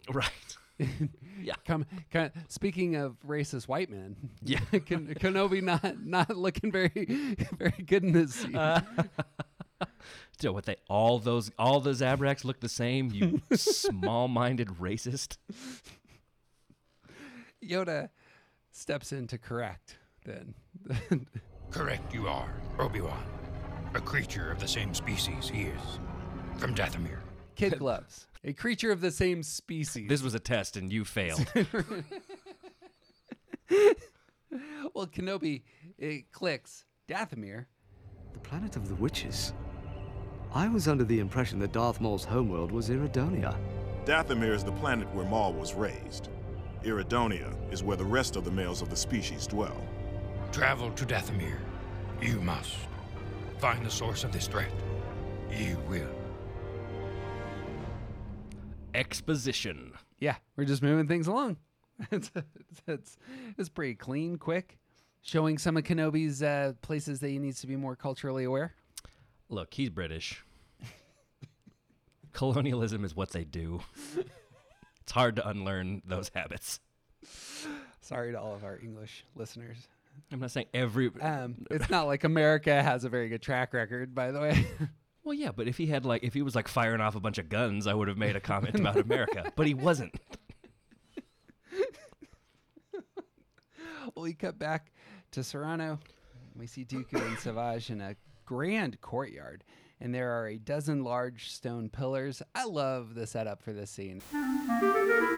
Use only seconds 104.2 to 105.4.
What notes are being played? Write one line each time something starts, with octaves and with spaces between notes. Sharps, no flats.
D4
C4
A#3
G4
A4
A#4
E4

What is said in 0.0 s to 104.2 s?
Right. yeah. Come, kind speaking of racist white men. Yeah. Ken, Kenobi not not looking very very good in this scene. Uh, so what they all those all those Zabraks look the same? You small-minded racist. Yoda steps in to correct. Then. Correct, you are, Obi-Wan. A creature of the same species he is. From Dathomir. Kid gloves. A creature of the same species. This was a test and you failed. well, Kenobi, it clicks. Dathomir. The planet of the witches. I was under the impression that Darth Maul's homeworld was Iridonia. Dathomir is the planet where Maul was raised. Iridonia is where the rest of the males of the species dwell. Travel to Dathomir. You must. Find the source of this threat. You will. Exposition. Yeah, we're just moving things along. it's, it's, it's pretty clean, quick, showing some of Kenobi's uh, places that he needs to be more culturally aware. Look, he's British. Colonialism is what they do. It's hard to unlearn those habits. Sorry to all of our English listeners. I'm not saying every. Um, it's not like America has a very good track record, by the way. Well, yeah, but if he had like if he was like firing off a bunch of guns, I would have made a comment about America. But he wasn't. well, we cut back to Serenno. We see Dooku and Savage in a grand courtyard, and there are a dozen large stone pillars. I love the setup for this scene.